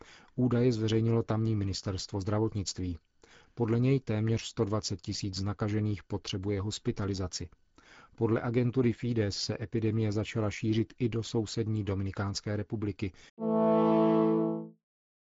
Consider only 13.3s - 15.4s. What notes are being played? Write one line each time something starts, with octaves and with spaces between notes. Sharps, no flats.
E3 A3